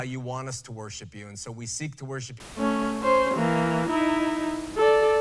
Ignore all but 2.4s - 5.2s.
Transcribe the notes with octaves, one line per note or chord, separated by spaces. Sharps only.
A3 C#4
C#4 C5
E3 A#3
D#4 E4
A4 D5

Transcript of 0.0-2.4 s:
you want us to worship you. And so we seek to worship